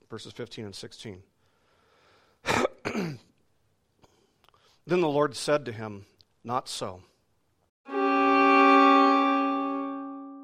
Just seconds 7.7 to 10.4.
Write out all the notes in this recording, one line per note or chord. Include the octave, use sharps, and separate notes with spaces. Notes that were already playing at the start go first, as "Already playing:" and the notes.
C#4 G4